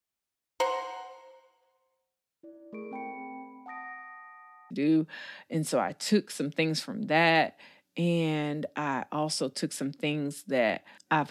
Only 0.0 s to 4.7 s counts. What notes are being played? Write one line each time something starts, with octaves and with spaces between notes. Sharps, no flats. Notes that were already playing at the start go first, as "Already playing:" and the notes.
C5 F#5 A#5 C6
E4 D5
A3 G#4 A#4 C#6 D7
C4 G5 B5 C#7
F#5 A5 D#6 A#6 D7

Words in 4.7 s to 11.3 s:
do. And so I took some things from that and I also took some things that I've